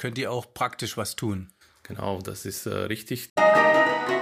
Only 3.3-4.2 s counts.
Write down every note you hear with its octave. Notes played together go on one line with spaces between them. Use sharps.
F#3 G#3 D#4 D#5 F5
A3 D#4 G4 A#4 D#5 G5
D#4 E4 B4
B3 B4
F4 F#4 E5